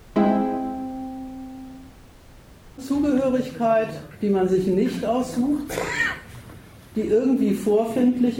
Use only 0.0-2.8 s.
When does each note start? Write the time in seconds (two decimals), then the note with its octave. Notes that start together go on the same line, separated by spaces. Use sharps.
0.16 G#3 C4 E4 G5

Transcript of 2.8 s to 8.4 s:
Zugehörigkeit, die man sich nicht aussucht, die irgendwie vorfindlich